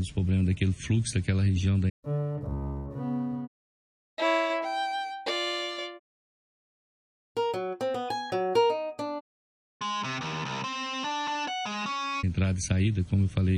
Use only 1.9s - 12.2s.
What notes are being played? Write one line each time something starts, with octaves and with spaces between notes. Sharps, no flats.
D3
C#2
C#3 B3
E4 C#5
G5
F4 D5
A#4
F#3
C4
B3
G#5
F#3
A#4
D#4
D4
G#3
C3
D#2
C2
C4
D4
D4
F#5
G#3
C#4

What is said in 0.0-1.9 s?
dos problemas daquele fluxo, daquela região da